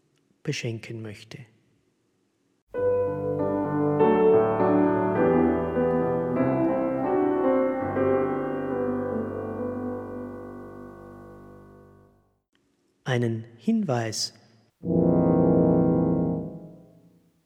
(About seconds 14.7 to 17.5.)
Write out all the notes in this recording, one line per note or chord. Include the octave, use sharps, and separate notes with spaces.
A#1 F2 G#2 D#3 E3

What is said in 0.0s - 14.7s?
beschenken möchte. Einen Hinweis